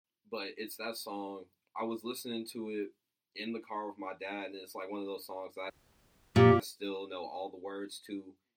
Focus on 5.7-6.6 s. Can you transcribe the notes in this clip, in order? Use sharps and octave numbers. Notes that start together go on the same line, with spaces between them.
A#2 G4